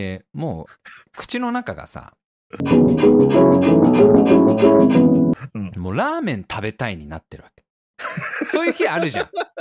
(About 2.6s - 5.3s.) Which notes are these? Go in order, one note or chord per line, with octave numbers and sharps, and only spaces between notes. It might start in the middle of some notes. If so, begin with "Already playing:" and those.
Already playing: F#1
E2 D#3 F#3 B3
D#2
D#3 G#3 B3
C#2
C#3 F#3 C#4 E4
F#2
E3 A3 D#4
B1
A2 G#3
A1
G#2 F#3 C#4 E4
A2
G#3 C#4 E4
G#1
F#2 E3 B3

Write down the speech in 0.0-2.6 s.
でもう口の中がさうん